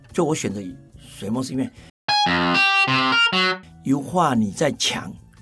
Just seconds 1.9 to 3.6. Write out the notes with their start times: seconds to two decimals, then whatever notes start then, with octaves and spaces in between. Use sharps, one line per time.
2.09 G#5
2.26 F2
2.54 G4
2.88 C3
3.12 A#4
3.33 F#3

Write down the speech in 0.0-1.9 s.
就我选择水墨，是因为